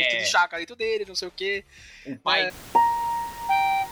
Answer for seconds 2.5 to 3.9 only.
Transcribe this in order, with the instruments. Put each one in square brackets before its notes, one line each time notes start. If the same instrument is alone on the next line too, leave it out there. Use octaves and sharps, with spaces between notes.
[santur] A#5
[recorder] G5